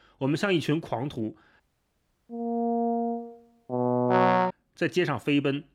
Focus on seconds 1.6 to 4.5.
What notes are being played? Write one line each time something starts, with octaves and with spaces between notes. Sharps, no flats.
A#3
B2
F#3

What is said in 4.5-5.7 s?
在街上飞奔。